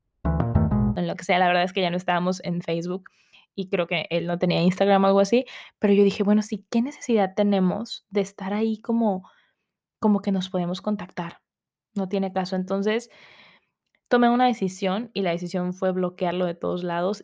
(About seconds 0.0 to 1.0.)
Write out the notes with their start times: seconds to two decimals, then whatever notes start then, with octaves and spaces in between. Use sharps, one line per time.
0.25 D2 E3
0.42 A#2
0.55 E2 G2 D#3 A3
0.71 A1 B2 G#3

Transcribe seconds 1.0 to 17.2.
o en lo que sea? La verdad es que ya no estábamos en Facebook y creo que él no tenía Instagram o algo así, pero yo dije, bueno, sí, ¿qué necesidad tenemos de estar ahí como, como que nos podemos contactar? No tiene caso. Entonces, tomé una decisión y la decisión fue bloquearlo de todos lados.